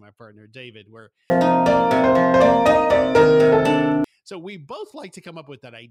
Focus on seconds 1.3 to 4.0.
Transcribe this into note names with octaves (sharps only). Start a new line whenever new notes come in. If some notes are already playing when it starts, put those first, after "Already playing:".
Already playing: C3 F3 A#3
D#4
A#3 D5
C3
C5
F3
C5
A#3 D5
D#4 D#5
C3 D5
D#3 A#4
C3
A4
D4